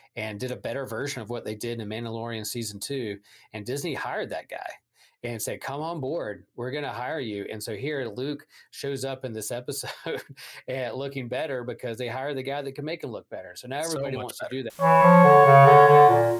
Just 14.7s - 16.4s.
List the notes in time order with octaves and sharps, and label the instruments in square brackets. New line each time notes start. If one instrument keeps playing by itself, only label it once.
[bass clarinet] E3 [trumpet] C#5
[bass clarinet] F3
D3
C#3
D3
D3
A#2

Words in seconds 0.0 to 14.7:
and did a better version of what they did in Mandalorian season two. And Disney hired that guy and said, come on board. We're going to hire you. And so here Luke shows up in this episode and looking better because they hired the guy that can make him look better. So now everybody so wants better. to do